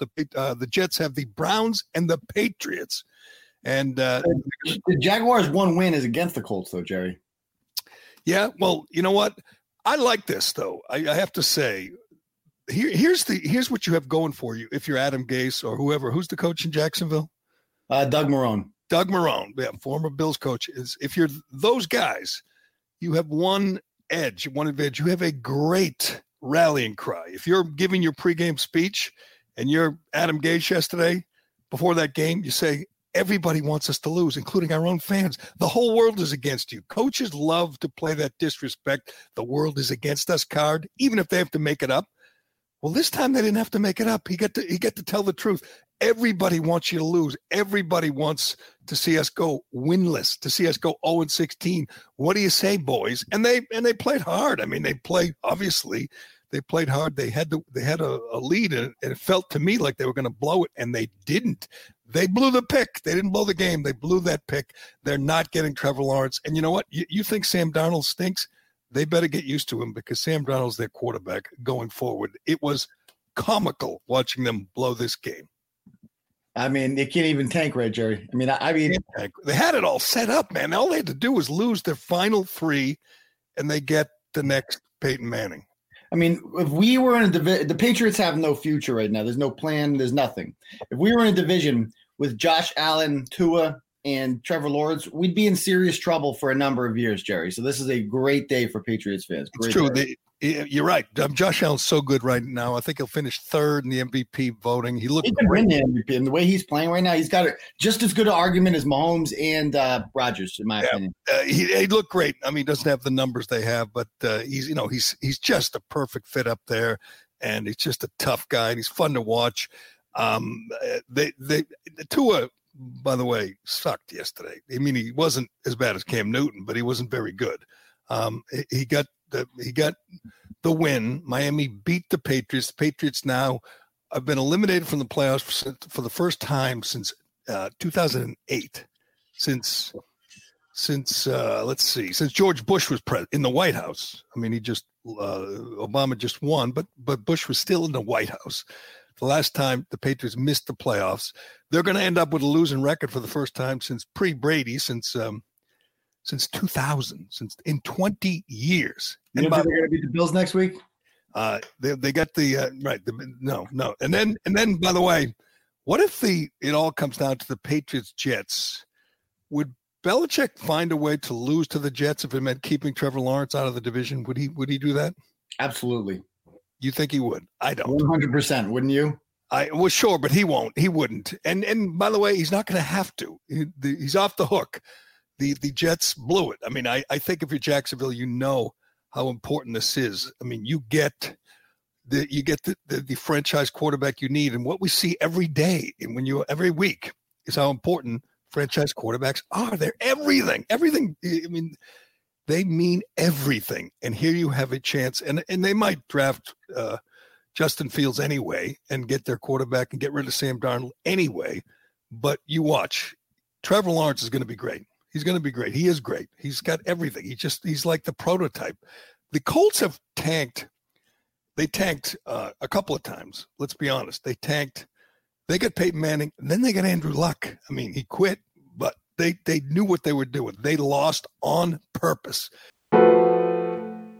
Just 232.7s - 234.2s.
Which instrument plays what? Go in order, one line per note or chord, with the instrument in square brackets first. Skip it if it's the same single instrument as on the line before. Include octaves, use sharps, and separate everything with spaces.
[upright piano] F3 A3 F#4 B4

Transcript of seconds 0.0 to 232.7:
The uh, the Jets have the Browns and the Patriots. And uh, the Jaguars' one win is against the Colts, though, Gerry. Yeah, well, you know what? I like this though. I, I have to say, here, here's the here's what you have going for you. If you're Adam Gase or whoever, who's the coach in Jacksonville? Uh, Doug Marrone. Doug Marrone, yeah, former Bills coach. Is if you're those guys, you have one edge, one advantage. You have a great rallying cry. If you're giving your pregame speech and you're Adam Gase yesterday before that game, you say, Everybody wants us to lose, including our own fans. The whole world is against you. Coaches love to play that disrespect. The world is against us card, even if they have to make it up. Well, this time they didn't have to make it up. He got to he got to tell the truth. Everybody wants you to lose. Everybody wants to see us go winless, to see us go 0 and 16. What do you say, boys? And they and they played hard. I mean, they played obviously they played hard. They had the they had a, a lead, and it felt to me like they were going to blow it, and they didn't. They blew the pick. They didn't blow the game. They blew that pick. They're not getting Trevor Lawrence. And you know what? You, you think Sam Darnold stinks? They better get used to him because Sam Darnold's their quarterback going forward. It was comical watching them blow this game. I mean, they can't even tank, right, Gerry? I mean, I, I mean, they had it all set up, man. All they had to do was lose their final three, and they get the next Peyton Manning. I mean, if we were in a division, the Patriots have no future right now. There's no plan. There's nothing. If we were in a division with Josh Allen, Tua, and Trevor Lawrence, we'd be in serious trouble for a number of years, Gerry. So this is a great day for Patriots fans. Great it's true. They, you're right. Um, Josh Allen's so good right now. I think he'll finish third in the MVP voting. He looks he can win the MVP, and the way he's playing right now, he's got a, just as good an argument as Mahomes and uh, Rodgers, in my yeah. opinion. Uh, he, he looked great. I mean, he doesn't have the numbers they have, but uh, he's you know he's he's just a perfect fit up there, and he's just a tough guy, and he's fun to watch. Um, they they the Tua, by the way, sucked yesterday. I mean, he wasn't as bad as Cam Newton, but he wasn't very good. Um, he got the he got the win. Miami beat the Patriots. The Patriots now have been eliminated from the playoffs for, the first time since uh, 2008. Since since uh, let's see, since George Bush was president in the White House. I mean, he just uh, Obama just won, but but Bush was still in the White House. The last time the Patriots missed the playoffs, they're going to end up with a losing record for the first time since pre Brady, since um, since 2000, since in 20 years. You and by, they're going to beat the Bills next week. Uh, they they got the uh, right. The, no, no, and then and then by the way, what if the it all comes down to the Patriots Jets? Would Belichick find a way to lose to the Jets if it meant keeping Trevor Lawrence out of the division? Would he would he do that? Absolutely. You think he would? I don't. One hundred percent. Wouldn't you? I was sure, but he won't. He wouldn't. And and by the way, he's not going to have to. He, the, he's off the hook the the Jets blew it. I mean, I, I think if you're Jacksonville, you know how important this is. I mean, you get the you get the, the, the franchise quarterback you need, and what we see every day and when you every week is how important franchise quarterbacks are. They're everything, everything. I mean, they mean everything. And here you have a chance, and and they might draft uh, Justin Fields anyway and get their quarterback and get rid of Sam Darnold anyway. But you watch, Trevor Lawrence is going to be great. He's going to be great. He is great. He's got everything. He just he's like the prototype. The Colts have tanked. They tanked uh, a couple of times. Let's be honest. They tanked. They got Peyton Manning, and then they got Andrew Luck. I mean, he quit, but they they knew what they were doing. They lost on purpose.